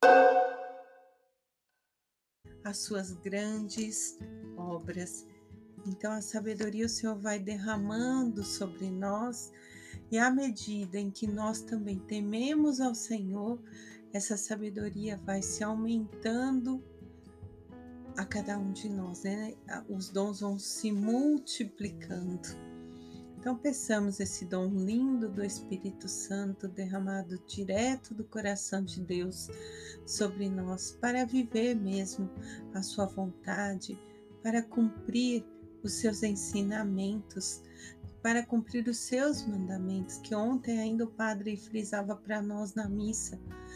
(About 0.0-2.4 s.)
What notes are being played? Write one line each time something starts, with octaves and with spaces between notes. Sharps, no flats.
B4 C5 F#5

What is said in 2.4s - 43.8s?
as suas grandes obras. Então, a sabedoria o Senhor vai derramando sobre nós, e à medida em que nós também tememos ao Senhor, essa sabedoria vai se aumentando a cada um de nós, né? Os dons vão se multiplicando. Então, peçamos esse dom lindo do Espírito Santo derramado direto do coração de Deus sobre nós, para viver mesmo a Sua vontade, para cumprir os seus ensinamentos, para cumprir os seus mandamentos, que ontem ainda o Padre frisava para nós na missa,